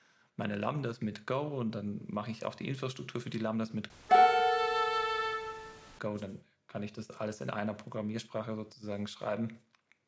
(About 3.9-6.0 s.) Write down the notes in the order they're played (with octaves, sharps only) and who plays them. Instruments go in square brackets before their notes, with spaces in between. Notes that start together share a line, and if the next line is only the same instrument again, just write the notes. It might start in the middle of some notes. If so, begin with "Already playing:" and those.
[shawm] A4 [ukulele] A#4 F#5